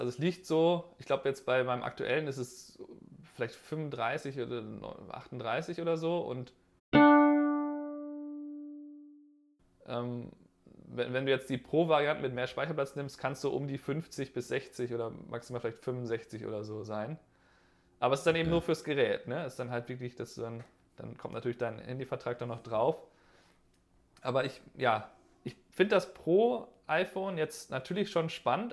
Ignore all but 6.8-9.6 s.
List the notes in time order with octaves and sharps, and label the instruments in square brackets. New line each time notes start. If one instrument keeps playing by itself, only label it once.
[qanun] D4 F#5